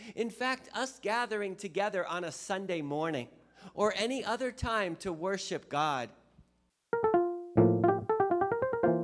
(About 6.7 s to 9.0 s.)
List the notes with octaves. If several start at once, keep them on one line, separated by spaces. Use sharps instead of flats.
A#4
A4
F4
A2 F3 A#3 F4
F4
G4
A4
G4
F4
G4
A#4
C5
A#4
E3 A#3 F4 C5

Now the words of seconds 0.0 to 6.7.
In fact, us gathering together on a Sunday morning or any other time to worship God